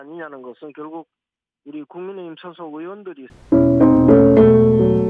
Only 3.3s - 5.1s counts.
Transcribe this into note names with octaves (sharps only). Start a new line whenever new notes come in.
E1 C#4 E4
C4 D#4
E1
A3 C#4
E1 A3
F#3